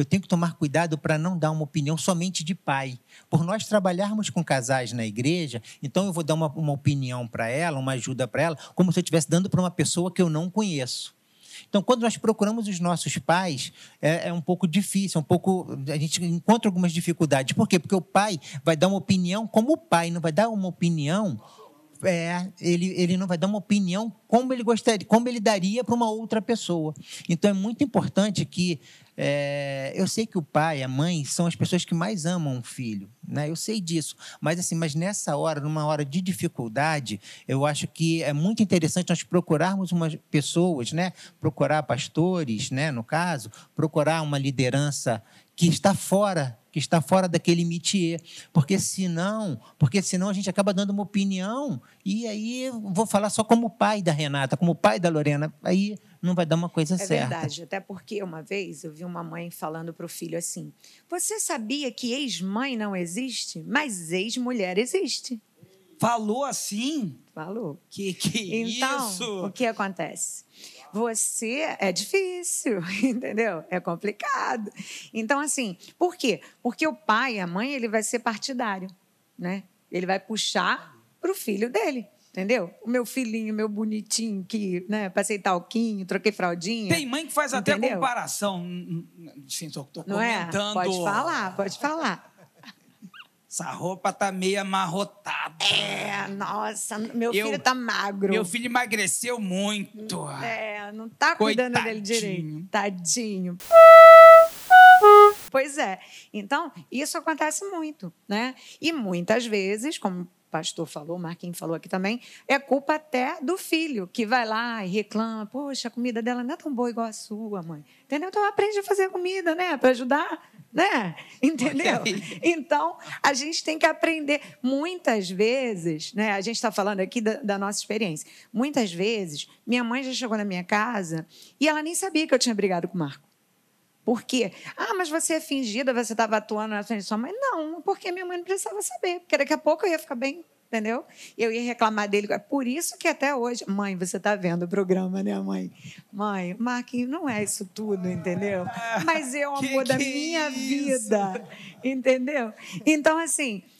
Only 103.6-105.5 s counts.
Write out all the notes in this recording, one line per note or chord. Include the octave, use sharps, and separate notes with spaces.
E5
F#5
G#4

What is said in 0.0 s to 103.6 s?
tenho que tomar cuidado para não dar uma opinião somente de pai. Por nós trabalharmos com casais na igreja, então eu vou dar uma, uma opinião para ela, uma ajuda para ela, como se eu estivesse dando para uma pessoa que eu não conheço. Então, quando nós procuramos os nossos pais, é, é, um pouco difícil, um pouco. A gente encontra algumas dificuldades. Por quê? Porque o pai vai dar uma opinião como o pai, não vai dar uma opinião. É, ele, ele não vai dar uma opinião como ele gostaria, como ele daria para uma outra pessoa. Então é muito importante que é, eu sei que o pai, a mãe são as pessoas que mais amam um filho, né? Eu sei disso, mas assim, mas nessa hora, numa hora de dificuldade, eu acho que é muito interessante nós procurarmos umas pessoas, né? Procurar pastores, né? No caso, procurar uma liderança que está fora que está fora daquele métier, porque senão, porque senão a gente acaba dando uma opinião e aí vou falar só como pai da Renata, como pai da Lorena, aí não vai dar uma coisa é certa. É verdade, até porque uma vez eu vi uma mãe falando para o filho assim: Você sabia que ex-mãe não existe, mas ex-mulher existe? Falou assim? Falou. Que que então, isso? O que acontece? Você é difícil, entendeu? É complicado. Então, assim, por quê? Porque o pai, a mãe, ele vai ser partidário, né? Ele vai puxar para o filho dele. Entendeu? O meu filhinho, meu bonitinho, que né, passei talquinho, troquei fraldinha. Tem mãe que faz entendeu? até comparação. Sim, tô, tô Não comentando. É? Pode falar, pode falar. Essa roupa tá meio amarrotada. É, nossa, meu filho tá magro. Meu filho emagreceu muito. É, não tá cuidando Coitadinho. dele direito. Tadinho.